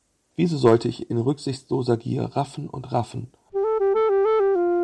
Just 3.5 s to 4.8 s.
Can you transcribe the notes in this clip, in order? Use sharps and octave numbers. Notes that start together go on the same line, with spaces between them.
G4
A4
G4
A4
G4
A4
G4
F4